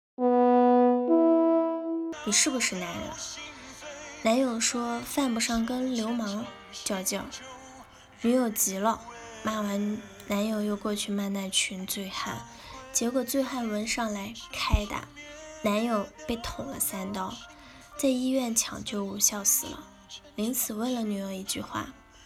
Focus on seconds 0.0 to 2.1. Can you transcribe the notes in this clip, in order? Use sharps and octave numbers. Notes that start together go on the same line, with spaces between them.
B3
E4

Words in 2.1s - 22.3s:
你是不是男人？”男友说：“犯不上跟流氓较劲。”女友急了，骂完男友又过去骂那群醉汉，结果醉汉闻上来开打，男友被捅了三刀，在医院抢救无效死了。临死问了女友一句话